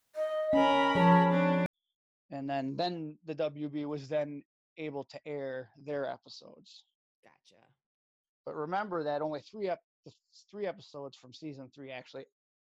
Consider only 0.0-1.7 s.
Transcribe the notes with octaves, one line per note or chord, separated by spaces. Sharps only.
D#5
C#4 A#4 G#5 B5
F3 G#4 C#5 A5
C4 D4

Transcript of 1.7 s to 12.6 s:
And then then the WB was then able to air their episodes. Gotcha. But remember that only three ep- the three episodes from season three actually